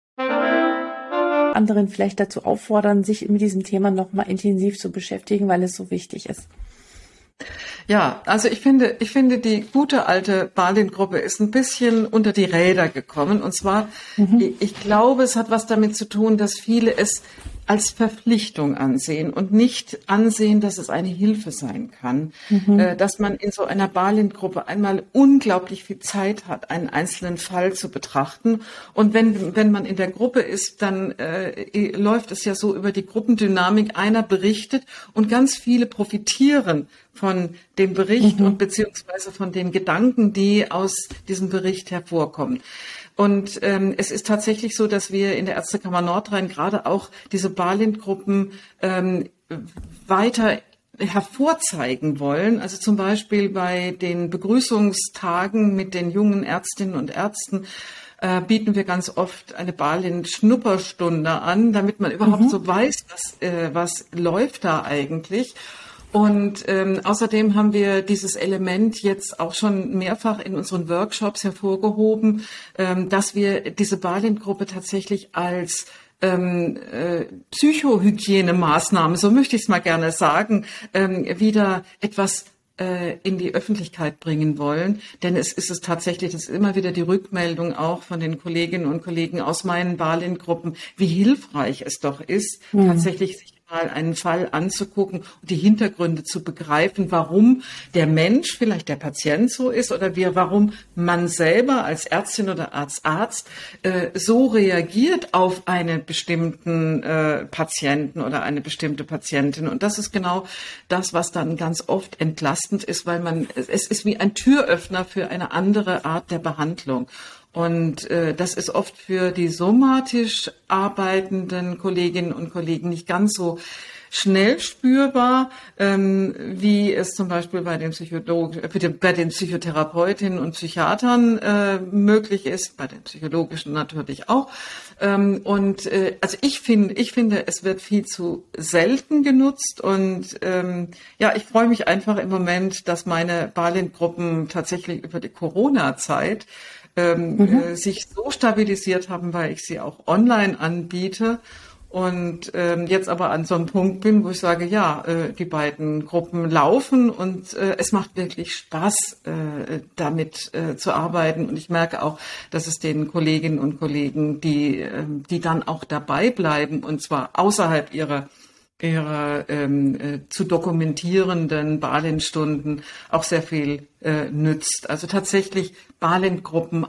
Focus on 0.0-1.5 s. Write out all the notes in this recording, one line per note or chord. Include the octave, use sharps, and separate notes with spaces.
C4
A#3 D4
C4 E4
D4 F4
D4